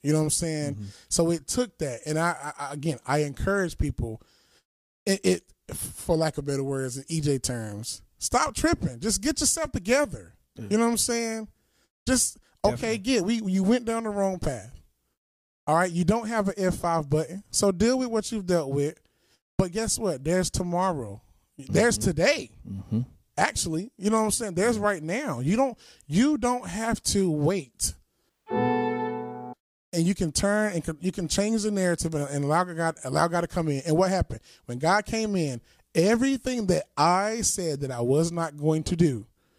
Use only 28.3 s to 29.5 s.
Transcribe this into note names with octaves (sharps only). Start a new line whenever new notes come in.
B2 G#3 B3 F#4 A4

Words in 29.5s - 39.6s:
And you can turn and you can change the narrative and, allow God allow God to come in. And what happened? When God came in, everything that I said that I was not going to do,